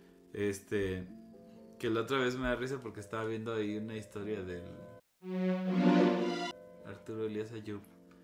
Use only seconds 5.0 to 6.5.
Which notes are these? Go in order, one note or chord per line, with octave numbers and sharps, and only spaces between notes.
F#3
F3 F#3 A#3 B3 D4 F4
F5 B5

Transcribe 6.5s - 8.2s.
Arturo Elías Ayub.